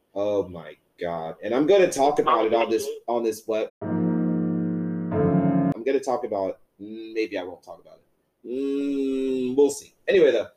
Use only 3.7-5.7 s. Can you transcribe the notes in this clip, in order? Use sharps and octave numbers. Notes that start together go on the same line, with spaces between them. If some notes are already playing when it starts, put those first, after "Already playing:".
G#2 F3 A#3
G#1 F#2 D3 F3 A3